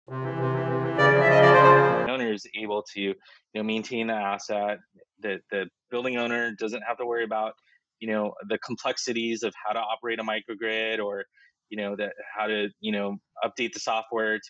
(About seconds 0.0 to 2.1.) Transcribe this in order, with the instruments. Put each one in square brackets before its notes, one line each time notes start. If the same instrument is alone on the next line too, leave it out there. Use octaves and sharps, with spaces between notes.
[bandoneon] C3
E3
C3
E3
C3
E3
C#3 D5
F3
E5
C#3 D#5
F3 D5
C5
C#3
C5
F3
A#2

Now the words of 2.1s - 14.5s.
owner is able to you know maintain the asset that the building owner doesn't have to worry about you know the complexities of how to operate a microgrid or you know that how to you know update the software to